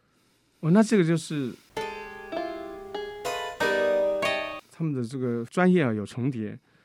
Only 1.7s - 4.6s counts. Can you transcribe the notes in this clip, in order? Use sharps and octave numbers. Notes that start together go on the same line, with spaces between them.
G#3 G4 A4
E4 F4
G#4
A3 F4 B4 D#5 D#6
G3 B3 D#4 G#4 A#4 D5
C#5 D#5 E5 G5 A5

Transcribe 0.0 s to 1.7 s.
哦，那这个就是